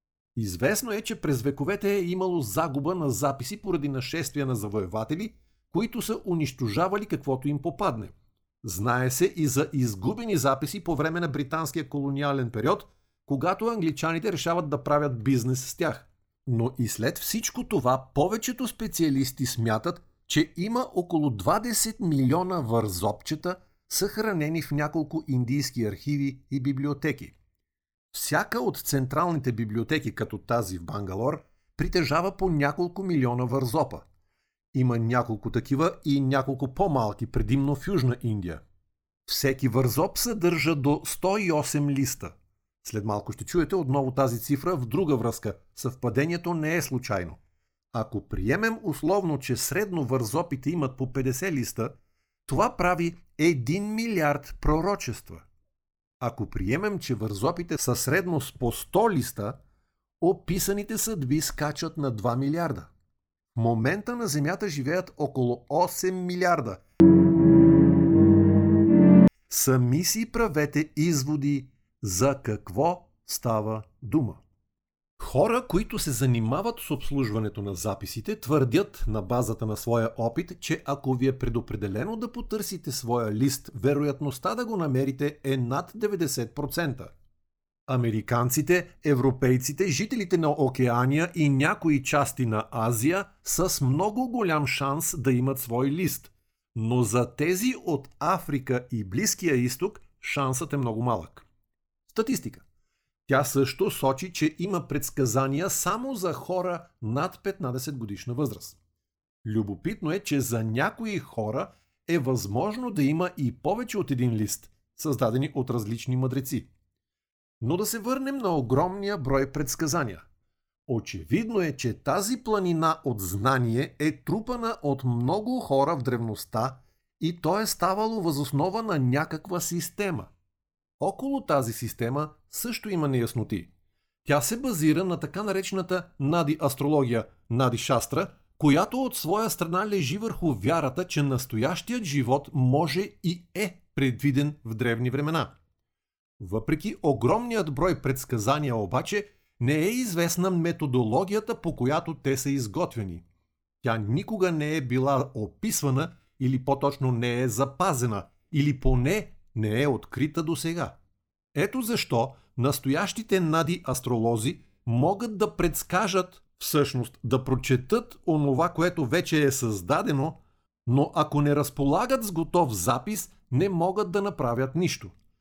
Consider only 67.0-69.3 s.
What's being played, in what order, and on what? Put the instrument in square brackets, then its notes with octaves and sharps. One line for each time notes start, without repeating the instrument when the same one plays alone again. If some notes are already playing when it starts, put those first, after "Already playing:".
Already playing: [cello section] F#2 C#3 E3 [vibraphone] E4
[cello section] F2 C#3 E3 G3
G2 D#3 G#3
F#2 C#3 F#3 A3 D4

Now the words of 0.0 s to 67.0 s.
Известно е, че през вековете е имало загуба на записи поради нашествия на завоеватели, които са унищожавали каквото им попадне. Знае се и за изгубени записи по време на британския колониален период– когато англичаните решават да правят бизнес с тях. Но и след всичко това, повечето специалисти смятат, че има около 20 милиона вързопчета, съхранени в няколко индийски архиви и библиотеки. Всяка от централните библиотеки, като тази в Бангалор, притежава по няколко милиона вързопа. Има няколко такива и няколко по-малки, предимно в Южна Индия. Всеки вързоп съдържа до 108 листа. След малко ще чуете отново тази цифра в друга връзка. Съвпадението не е случайно. Ако приемем условно, че средно вързопите имат по 50 листа, Това прави 1 милиард пророчества. Ако приемем, че вързопите са средно с по 100 листа, описаните съдби скачат на 2 милиарда. В момента на Земята живеят около 8 милиарда.